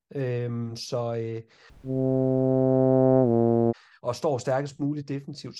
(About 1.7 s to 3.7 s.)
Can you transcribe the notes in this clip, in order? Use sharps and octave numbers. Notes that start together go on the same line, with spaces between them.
C3
A#2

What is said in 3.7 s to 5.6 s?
og står stærkest muligt defensivt.